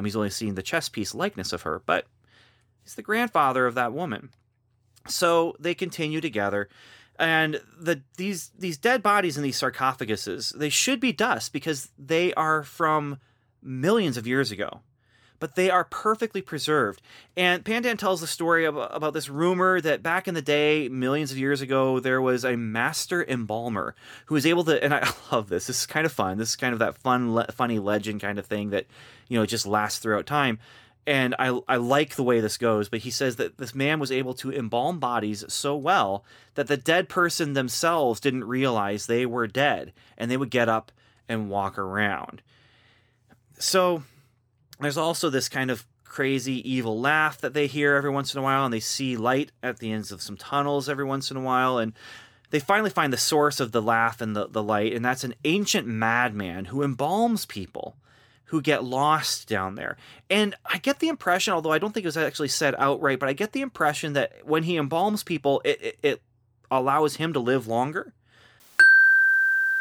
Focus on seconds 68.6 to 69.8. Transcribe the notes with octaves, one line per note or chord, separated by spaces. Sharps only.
G6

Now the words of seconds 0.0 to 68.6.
He's only seen the chess piece likeness of her but he's the grandfather of that woman. So they continue together and the these these dead bodies in these sarcophaguses they should be dust because they are from millions of years ago but they are perfectly preserved. And Pan Dan tells the story about, about this rumor that back in the day, millions of years ago, there was a master embalmer who was able to. And I love this. This is kind of fun. This is kind of that fun, le- funny legend kind of thing that you know just lasts throughout time. And I, I like the way this goes, but he says that this man was able to embalm bodies so well that the dead person themselves didn't realize they were dead and they would get up and walk around. So there's also this kind of crazy evil laugh that they hear every once in a while, and they see light at the ends of some tunnels every once in a while, and they finally find the source of the laugh and the, the light, and that's an ancient madman who embalms people who get lost down there. And I get the impression, although I don't think it was actually said outright, but I get the impression that when he embalms people, it, it, it allows him to live longer.